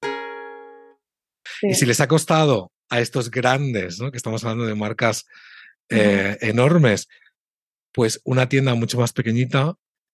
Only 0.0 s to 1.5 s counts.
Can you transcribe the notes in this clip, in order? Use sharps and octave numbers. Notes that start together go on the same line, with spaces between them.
C#4 G#4 A#4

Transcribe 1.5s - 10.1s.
Y si les ha costado a estos grandes, ¿no? Que estamos hablando de marcas eh, enormes, pues una tienda mucho más pequeñita,